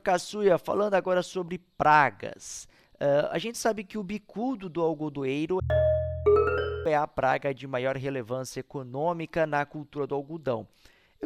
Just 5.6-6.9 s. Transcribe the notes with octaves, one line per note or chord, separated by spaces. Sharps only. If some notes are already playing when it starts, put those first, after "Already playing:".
Already playing: E2 B2
D#5
G#4
A#4
B4
C#5